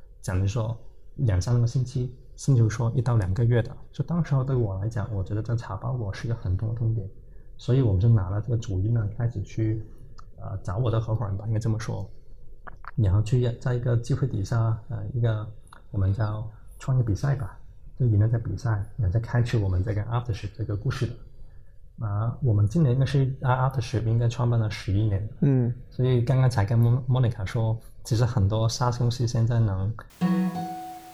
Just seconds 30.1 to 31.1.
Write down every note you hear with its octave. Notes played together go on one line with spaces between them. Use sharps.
F#3 E4 F#4 B4
F#5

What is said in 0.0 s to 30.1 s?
讲的是说两三个星期，甚至说一到两个月的。就当时候对我来讲，我觉得在查包裹是一个很痛的痛点，所以我们就拿了这个主意呢，开始去呃找我的合伙人吧，应该这么说，然后去在一个机会底下，呃，一个我们叫创业比赛吧，就赢了在比赛，也在开启我们这个 Aftership 这个故事的。啊，我们今年应该是 Aftership 应该创办了十一年，嗯所以刚刚才跟莫莫妮卡说，其实很多 SaaS 公司现在能